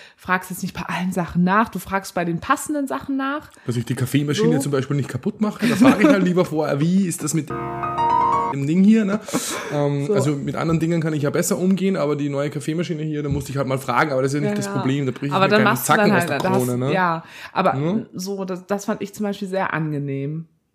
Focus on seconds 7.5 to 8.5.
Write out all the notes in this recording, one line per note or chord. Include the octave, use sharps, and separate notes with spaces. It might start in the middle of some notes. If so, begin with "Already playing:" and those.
Already playing: C#2 C3 D#3 D#6
D#6
A#5
B5
C6
C#6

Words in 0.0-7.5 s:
fragst jetzt nicht bei allen Sachen nach, du fragst bei den passenden Sachen nach. Dass ich die Kaffeemaschine So. zum Beispiel nicht kaputt mache, da frage ich halt lieber vorher, wie ist das mit